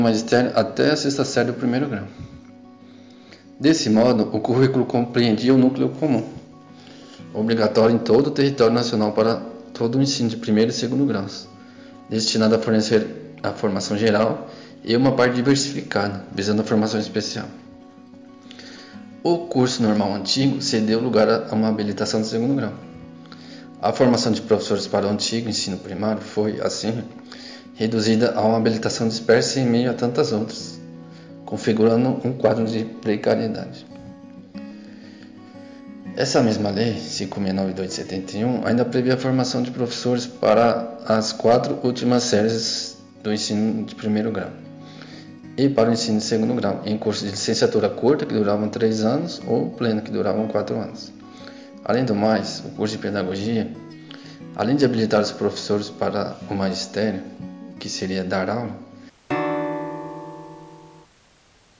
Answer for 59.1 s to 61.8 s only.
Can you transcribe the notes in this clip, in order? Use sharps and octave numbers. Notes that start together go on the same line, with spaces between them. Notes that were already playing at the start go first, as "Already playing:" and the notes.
D#3 E3 D4 F#4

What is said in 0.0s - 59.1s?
magistério até a sexta série do primeiro grau. Desse modo, o currículo compreendia o núcleo comum, obrigatório em todo o território nacional para todo o ensino de primeiro e segundo graus, destinado a fornecer a formação geral e uma parte diversificada, visando a formação especial. O curso normal antigo cedeu lugar a uma habilitação de segundo grau. A formação de professores para o antigo ensino primário foi, assim, reduzida a uma habilitação dispersa em meio a tantas outras, configurando um quadro de precariedade. Essa mesma lei, 5.692 de 71, ainda previa a formação de professores para as quatro últimas séries do ensino de primeiro grau e para o ensino de segundo grau, em cursos de licenciatura curta, que duravam três anos, ou pleno, que duravam quatro anos. Além do mais, o curso de pedagogia, além de habilitar os professores para o magistério, que seria dar aula,